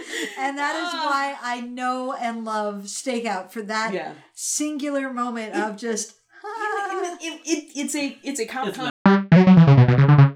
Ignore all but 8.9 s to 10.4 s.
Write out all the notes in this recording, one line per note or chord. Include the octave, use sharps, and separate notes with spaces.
G3
E3
F#3
F#3
E3
C#3
B2
B2
C#3
D3
C#3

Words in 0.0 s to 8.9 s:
And that is why I know and love Stakeout for that Yeah. singular moment of just. It, it, it's a it's a cop It's meta.